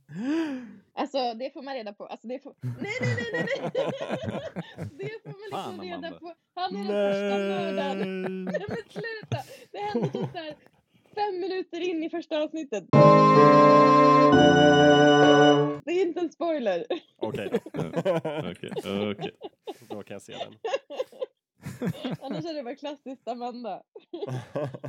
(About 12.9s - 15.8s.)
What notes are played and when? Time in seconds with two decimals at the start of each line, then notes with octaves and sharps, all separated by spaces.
12.93 D#3 G#3 C4 D5
13.35 D3
14.32 F2 F#5
15.23 C#5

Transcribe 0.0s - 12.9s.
Alltså det får man reda på. Alltså, det får... Nej, nej, nej, nej, nej! Det får man liksom Fan, reda på. Han är den första mördaren. Nej men sluta! Det händer typ såhär fem minuter in i första avsnittet.